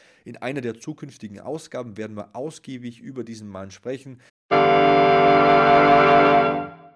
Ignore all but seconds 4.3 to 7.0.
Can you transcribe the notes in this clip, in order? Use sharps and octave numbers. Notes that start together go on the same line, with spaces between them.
E2 G2 D3 G4 F5